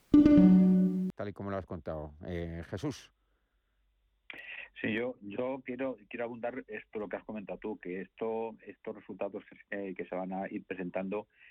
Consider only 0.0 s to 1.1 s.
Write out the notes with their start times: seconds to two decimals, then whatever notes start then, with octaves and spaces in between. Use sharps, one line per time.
0.14 D4
0.26 D4
0.37 F#3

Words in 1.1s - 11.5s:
tal y como lo has contado. Eh, Jesús. Sí, yo, yo quiero, quiero abundar esto lo que has comentado tú, que esto, estos resultados que, que se van a ir presentando,